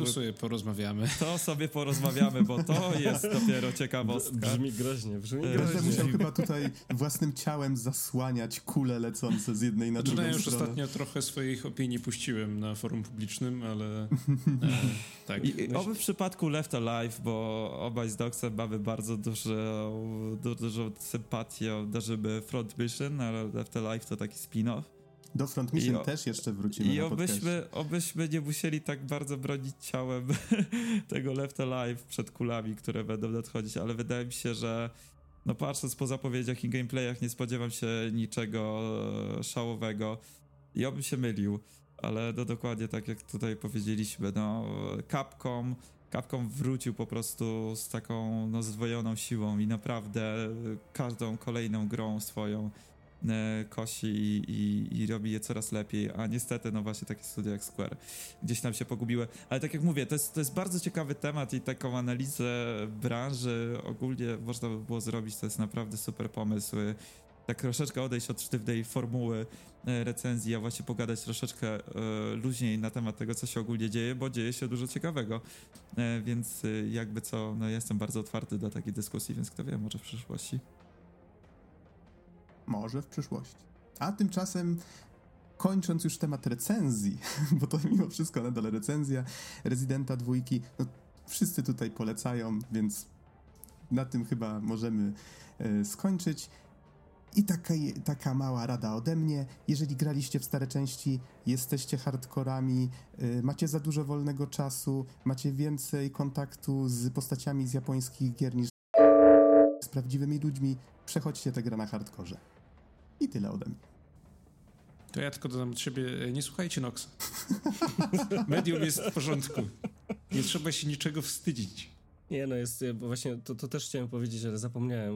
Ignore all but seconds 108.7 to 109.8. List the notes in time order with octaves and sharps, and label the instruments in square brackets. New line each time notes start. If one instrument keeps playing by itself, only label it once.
[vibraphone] D4 A4 A#4 C#5 D5 E5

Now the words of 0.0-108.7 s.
tu sobie porozmawiamy. To sobie porozmawiamy, bo to jest dopiero ciekawostka. Brzmi groźnie, brzmi groźnie. Będę musiał chyba tutaj własnym ciałem zasłaniać kule lecące z jednej na drugą ja już ostatnio trochę swoich opinii puściłem na forum publicznym, ale... e, tak. I, oby w przypadku Left Alive, bo obaj z Dogsem mamy bardzo dużo, dużą sympatię, darzymy Front Mission, ale Left Alive to taki spin-off. Do Front Mission o, też jeszcze wrócimy. I obyśmy, obyśmy nie musieli tak bardzo bronić ciałem tego Left Alive przed kulami, które będą nadchodzić, ale wydaje mi się, że no patrząc po zapowiedziach i gameplayach nie spodziewam się niczego e, szałowego. I obym się mylił, ale no dokładnie tak jak tutaj powiedzieliśmy, no Capcom Capcom wrócił po prostu z taką no, zdwojoną siłą i naprawdę każdą kolejną grą swoją kosi i, i, i, robi je coraz lepiej, a niestety, no właśnie takie studia jak Square gdzieś tam się pogubiły. Ale tak jak mówię, to jest, to jest bardzo ciekawy temat i taką analizę branży ogólnie można by było zrobić, to jest naprawdę super pomysł. Tak troszeczkę odejść od sztywnej formuły e, recenzji, a właśnie pogadać troszeczkę e, luźniej na temat tego, co się ogólnie dzieje, bo dzieje się dużo ciekawego. Więc jakby co, no jestem bardzo otwarty do takiej dyskusji, więc kto wie, może w przyszłości. Może w przyszłości. A tymczasem kończąc już temat recenzji, bo to mimo wszystko nadal recenzja Rezydenta dwójki, no wszyscy tutaj polecają, więc na tym chyba możemy e, skończyć. I taka, taka mała rada ode mnie. Jeżeli graliście w stare części, jesteście hardkorami, y, macie za dużo wolnego czasu, macie więcej kontaktu z postaciami z japońskich gier niż